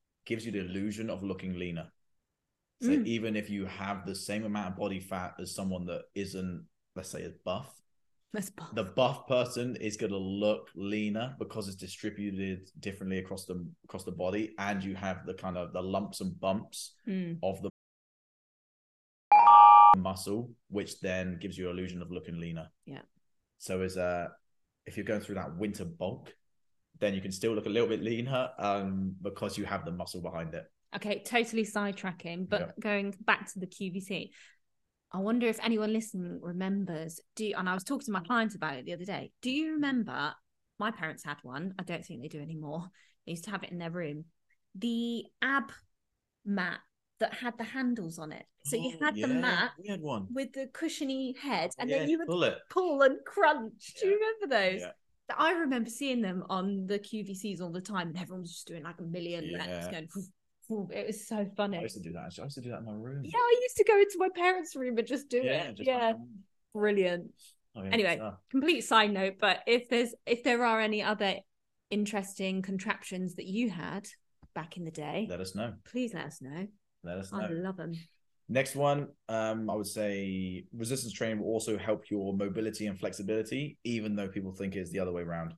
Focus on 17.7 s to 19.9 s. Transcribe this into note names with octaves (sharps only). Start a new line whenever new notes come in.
G#5
A#5
D6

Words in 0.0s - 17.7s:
gives you the illusion of looking leaner. So Mm. even if you have the same amount of body fat as someone that isn't, let's say, as buff, buff. the buff person is going to look leaner because it's distributed differently across the across the body, and you have the kind of the lumps and bumps Mm, of the